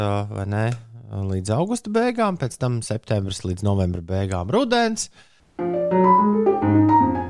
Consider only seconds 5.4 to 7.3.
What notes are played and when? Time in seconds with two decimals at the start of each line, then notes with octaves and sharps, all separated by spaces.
5.59 F3
5.74 D5
5.91 F#3
6.04 B5
6.18 G#3
6.33 A4
6.46 G4
6.62 G#2
6.74 D#4
6.89 A#5
7.00 F2
7.15 G#5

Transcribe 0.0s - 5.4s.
vai ne, līdz augusta beigām, pēc tam septembris līdz novembra beigām rudens,